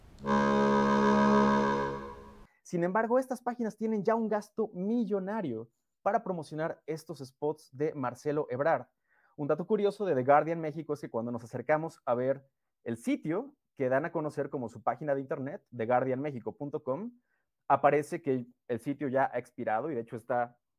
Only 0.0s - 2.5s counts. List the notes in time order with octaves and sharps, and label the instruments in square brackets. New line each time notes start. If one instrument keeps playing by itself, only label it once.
[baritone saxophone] C#2 [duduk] G#3